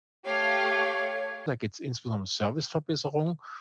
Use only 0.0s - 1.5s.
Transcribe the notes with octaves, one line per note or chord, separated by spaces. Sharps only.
A3 G4 C#5 F5